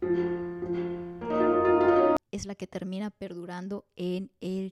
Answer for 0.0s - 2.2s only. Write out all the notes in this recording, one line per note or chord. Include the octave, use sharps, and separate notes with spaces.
F3
F3
A#3
D#4
F4
D#4
F4
F4
D#4
C#4